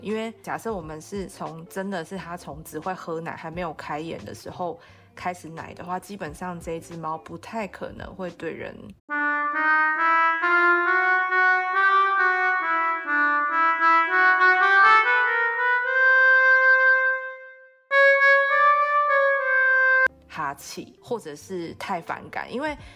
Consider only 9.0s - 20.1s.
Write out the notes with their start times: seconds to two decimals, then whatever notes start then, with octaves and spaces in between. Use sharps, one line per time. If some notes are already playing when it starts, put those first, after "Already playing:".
9.10 D4
9.54 D#4
9.98 E4
10.43 F4
10.87 F#4
11.31 F#4
11.75 G4
12.19 F#4
12.63 E4
13.07 D4
13.51 E4
13.80 E4
14.10 F#4
14.39 F#4
14.61 G4
14.83 A4
15.05 B4
15.27 A#4
15.57 B4
15.86 C5
17.92 C#5
18.21 C#5
18.50 D5
18.80 D5
19.09 C#5
19.39 C5